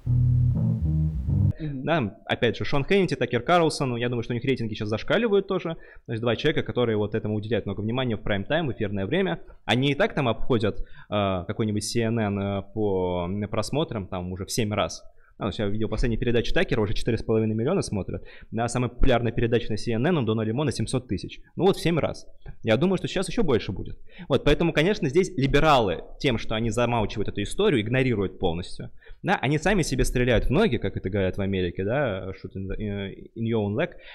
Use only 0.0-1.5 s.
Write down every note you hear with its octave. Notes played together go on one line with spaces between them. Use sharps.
F1 B2
A#2 D#3 E3 A3
D#2 D#3
B1
D2 G2 C#3 D4